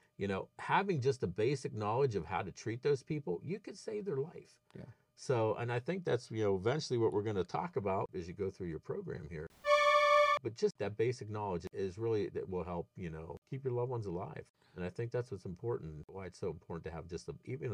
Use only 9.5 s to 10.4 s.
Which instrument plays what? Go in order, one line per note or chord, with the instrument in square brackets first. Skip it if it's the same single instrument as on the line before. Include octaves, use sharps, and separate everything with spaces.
[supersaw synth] D5 C#6 D6